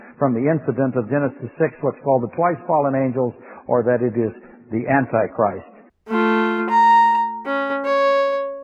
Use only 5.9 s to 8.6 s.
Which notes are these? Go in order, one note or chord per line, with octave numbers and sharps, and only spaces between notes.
A3 F4
A#5
C#4
C#5